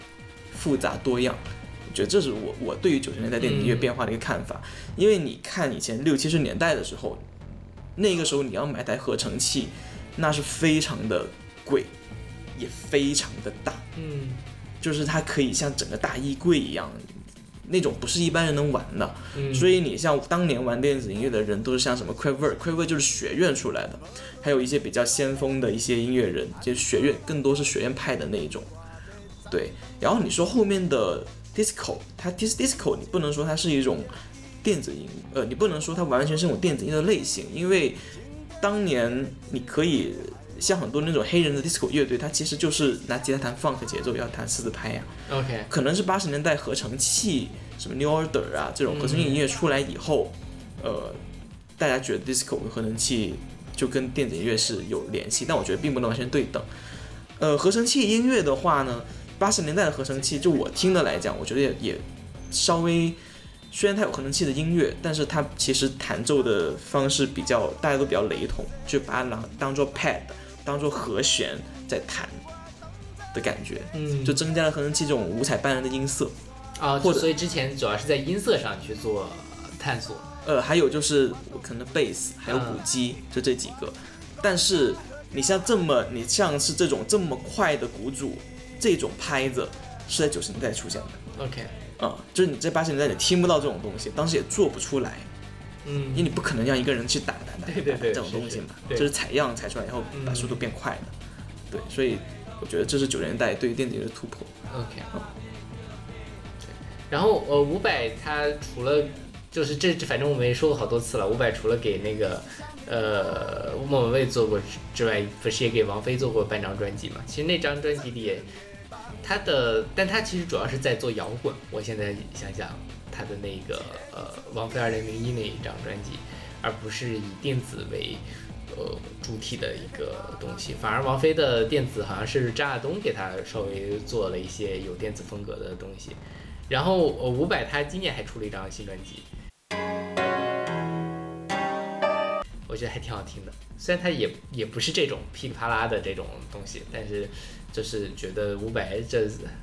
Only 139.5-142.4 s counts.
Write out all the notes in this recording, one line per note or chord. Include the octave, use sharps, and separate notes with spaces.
F#2 G#3 B5
B2 C#4 F4 F#4
E2
G3 C#4 D#4
D5 D#5 A5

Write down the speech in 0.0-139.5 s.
复杂多样。我觉得这是我我对于九十年代电子音乐变化的一个看法，因为你看以前六七十年代的时候，那个时候你要买台合成器，那是非常的贵，也非常的大，嗯就是它可以像整个大衣柜一样那种不是一般人能玩的。嗯所以你像当年玩电子音乐的人，都是像什么 Quiver，Quiver 就是学院出来的，还有一些比较先锋的一些音乐人，就是学院更多是学院派的那一种。对，然后你说后面的 disco，它 dis disco 你不能说它是一种 电子音，呃，你不能说它完全是一种电子音的类型，因为当年你可以 像很多那种黑人的 disco 乐队，它其实就是拿吉他弹 funk 节奏，要弹四四拍呀、OK，可能是八十年代合成器，什么 New Order 啊这种合成器音乐出来以后，呃，大家觉得 disco 跟合成器 就跟电子音乐是有联系，但我觉得并不能完全对等。呃，合成器音乐的话呢，八十年代的合成器，就我听的来讲，我觉得也也稍微，虽然它有合成器的音乐，但是它其实弹奏的方式比较大家都比较雷同，就把它当当做 pad，当做和弦在弹的感觉。嗯就增加了合成器这种五彩斑斓的音色。啊，或者所以之前主要是在音色上去做探索。呃，还有就是可能贝斯，还有鼓机，就这几个。但是你像这么，你像是这种这么快的鼓组，这种拍子是在九十年代出现的。OK，啊、就是你在八十年代你听不到这种东西，当时也做不出来，嗯。因为嗯，你不可能让一个人去打打打打对对对这种东西嘛，是是采样采出来以后把嗯速度变快的，对，所以我觉得这是九十年代对于电子乐的突破。OK，然后呃，伍佰他除了就是这，反正我们也说过好多次了，伍佰除了给那个呃莫文蔚做过之外，不是也给王菲做过半张专辑嘛？其实那张专辑里也，他的，但他其实主要是在做摇滚。我现在想想，他的那个呃王菲二零零一那一张专辑，而不是以电子为。呃，主体的一个东西，反而王菲的电子好像是张亚东给她稍微做了一些有电子风格的东西，然后呃伍佰他今年还出了一张新专辑，